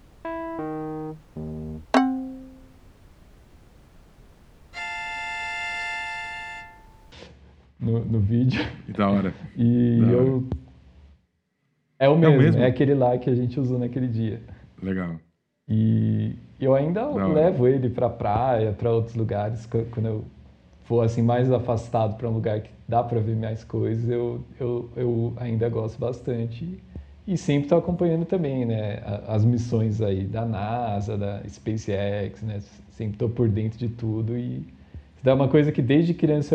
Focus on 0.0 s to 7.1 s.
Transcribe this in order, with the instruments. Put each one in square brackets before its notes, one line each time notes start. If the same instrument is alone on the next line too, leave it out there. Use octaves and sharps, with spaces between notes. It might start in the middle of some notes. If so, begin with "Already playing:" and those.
[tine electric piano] E4
D#3
D#2
[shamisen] C4 F#5
[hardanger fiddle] F5 A5